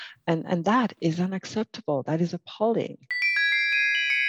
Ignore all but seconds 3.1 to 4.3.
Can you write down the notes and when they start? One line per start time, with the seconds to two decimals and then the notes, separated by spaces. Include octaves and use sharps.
3.11 B6
3.22 D7
3.36 G#6
3.52 C7
3.72 D#7
3.95 F#7
4.10 C#7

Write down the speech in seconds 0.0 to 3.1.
And, and that is unacceptable. That is appalling.